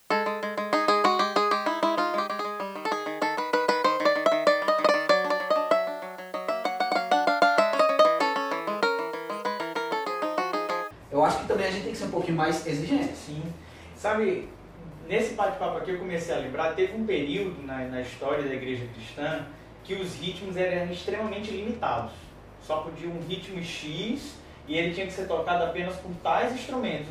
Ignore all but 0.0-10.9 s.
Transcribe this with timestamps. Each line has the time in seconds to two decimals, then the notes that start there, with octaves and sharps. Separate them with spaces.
0.10 G#3 A4
0.26 G#3
0.43 G#3
0.57 G#3
0.73 D#4 G#4
0.88 G#3 G#4
1.04 G#3 F#4
1.19 G#3 G4
1.36 G#3 G#4
1.51 G#3 G4
1.66 D#4 E4
1.83 G#3 E4
1.97 D#4 F4
2.14 G#3 G4
2.30 G#3 G4
2.39 G#4
2.44 G#3
2.60 G3
2.75 D#3
2.85 A4
2.91 D#3 G#4
3.06 D#3
3.22 D#3 A4
3.37 D#3 B4
3.53 D#3 B4
3.68 D#3 B4
3.84 D#3 C5
4.00 D#3
4.05 D5
4.16 D#3
4.26 E5
4.32 D#3
4.47 D#3 D5
4.62 G3
4.68 D#5
4.78 D#3
4.84 D#5
4.89 D5
4.94 D#3
5.09 F#3 D5
5.24 D4
5.30 D5
5.40 F#3
5.50 D#5
5.56 D4
5.71 F#3 E5
5.87 D4
6.02 F#3
6.18 F#3
6.34 F#3 D#5
6.48 A#3 E5
6.64 F#3 F#5
6.80 A#3 F#5
6.92 F#5
6.95 F#3 F5
7.11 D4 F#5
7.27 D4 F5
7.42 D4 F5
7.58 G#3 E5
7.73 C#4
7.79 D#5
7.89 C#4
7.99 D#5
8.05 E3
8.20 C#4 A4
8.36 C#4
8.51 E3
8.67 G#3
8.83 C#4 A#4
8.99 E3
9.13 E3
9.30 G#3
9.45 G#3 B4
9.60 E3 A#4
9.75 E3 A#4
9.91 C#4 A4
10.06 F3 G#4
10.22 F3 D#4
10.37 F3 F#4
10.53 D#4 G#4
10.69 F3 G#4